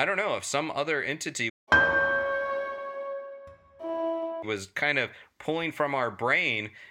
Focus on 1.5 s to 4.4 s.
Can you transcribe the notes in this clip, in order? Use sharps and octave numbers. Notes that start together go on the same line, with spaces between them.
C#5 G6
E4